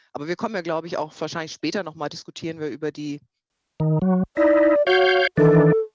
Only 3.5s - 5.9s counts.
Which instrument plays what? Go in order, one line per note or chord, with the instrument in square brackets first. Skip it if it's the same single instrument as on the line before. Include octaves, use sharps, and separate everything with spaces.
[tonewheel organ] D#3
F#3
[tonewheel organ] D#4 E4 [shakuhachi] D5
[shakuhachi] F#4 [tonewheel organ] C#5 F5 G6
[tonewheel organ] D#3 E3 D4 [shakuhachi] A4